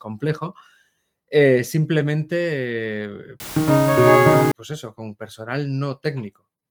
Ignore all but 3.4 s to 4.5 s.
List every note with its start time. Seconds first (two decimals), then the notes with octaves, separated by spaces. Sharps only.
3.56 D#3
3.68 C#3 D#4
3.88 C#5
3.97 B2
4.06 G#4
4.25 D#3 D#4
4.32 C#3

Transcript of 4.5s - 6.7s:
pues eso, con personal no técnico.